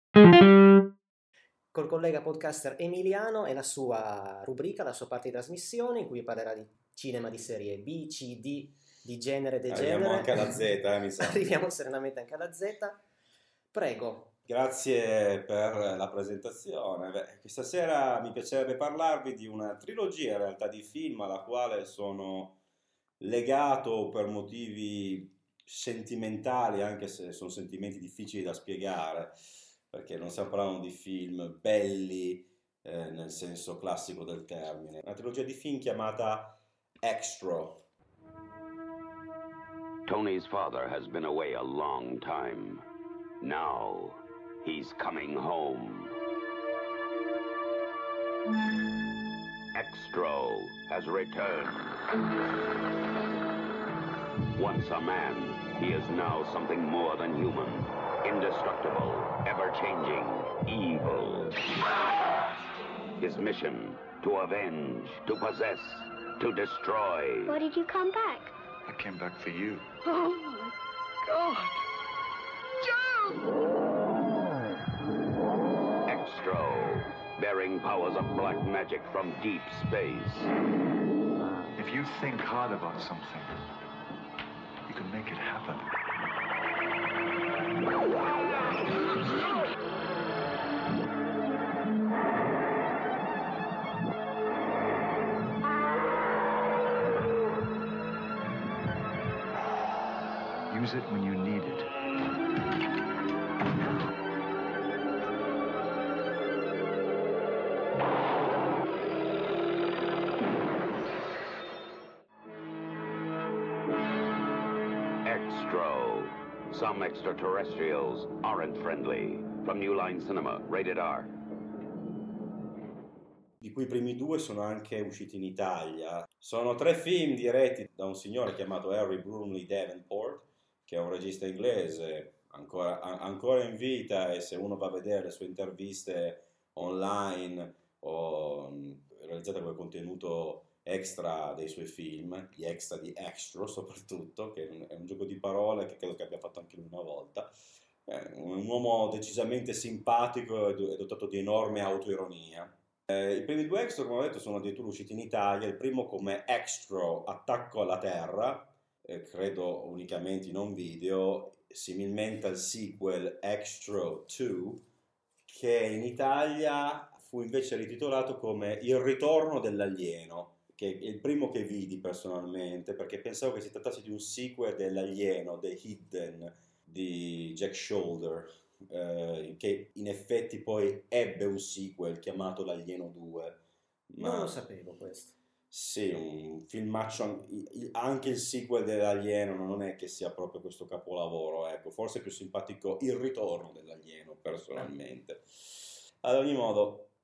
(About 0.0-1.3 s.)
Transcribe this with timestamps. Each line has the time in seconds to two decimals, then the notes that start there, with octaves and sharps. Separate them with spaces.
0.16 G#3
0.24 F3
0.33 F4
0.41 G3